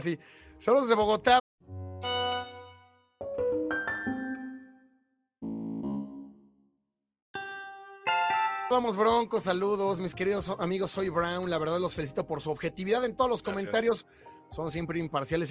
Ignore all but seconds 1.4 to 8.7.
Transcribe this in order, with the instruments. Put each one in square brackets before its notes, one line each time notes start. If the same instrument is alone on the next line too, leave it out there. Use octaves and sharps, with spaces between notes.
[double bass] F#2
[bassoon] B3 [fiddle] F#5 F#6
[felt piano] C#5
B4
D#4
G6
A6
C4
[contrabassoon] A1
C#2
[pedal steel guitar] G4
[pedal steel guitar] C5 F5 [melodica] A5
[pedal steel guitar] G4 E6